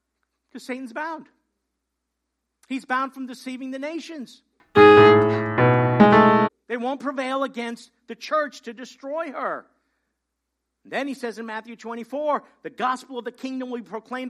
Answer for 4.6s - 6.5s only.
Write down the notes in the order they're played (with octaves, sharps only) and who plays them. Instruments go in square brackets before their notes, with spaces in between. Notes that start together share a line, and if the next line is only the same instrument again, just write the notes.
[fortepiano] G#2 [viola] G#4
[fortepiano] A2
B2
G#3
A3